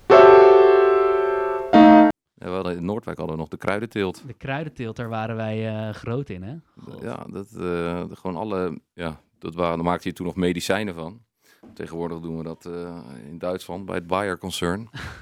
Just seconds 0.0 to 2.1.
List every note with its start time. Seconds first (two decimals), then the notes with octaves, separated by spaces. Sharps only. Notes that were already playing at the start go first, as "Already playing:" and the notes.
0.10 F#4 G4 A4 C5 C#5 E5
1.73 A3 D#4 F5